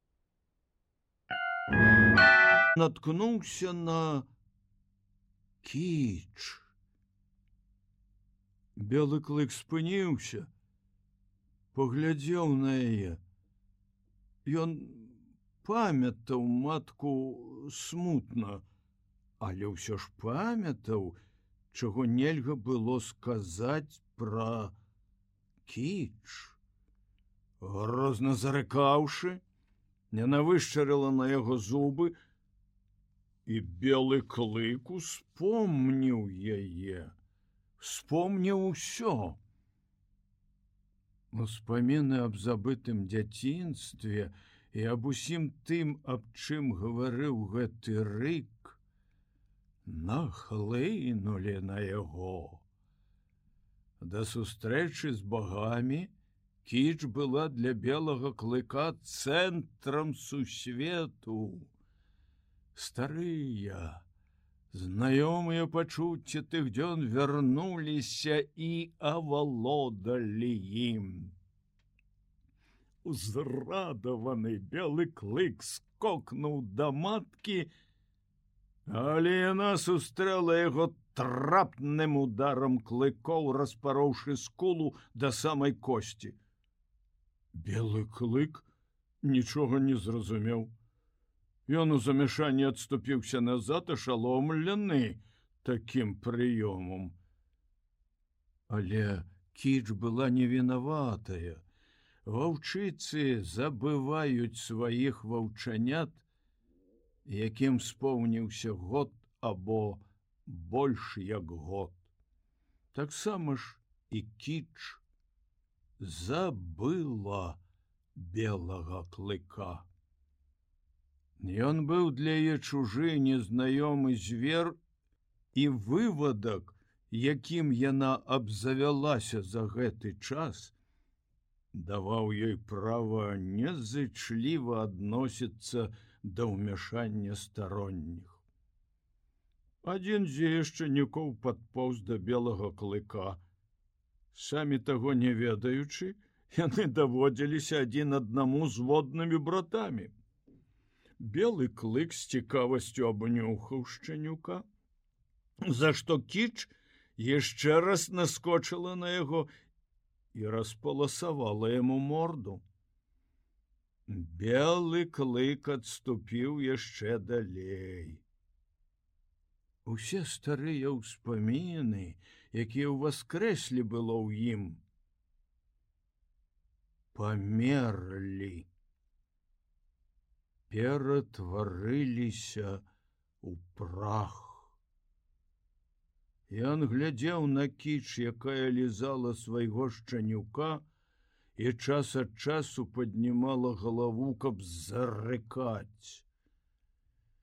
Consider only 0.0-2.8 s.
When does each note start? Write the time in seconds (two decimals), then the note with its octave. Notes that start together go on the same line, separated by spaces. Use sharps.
1.31 F5 F#5
1.73 C#2 F#2 A2 G#5
2.18 F#4 E5 G5 A5 D6 F#6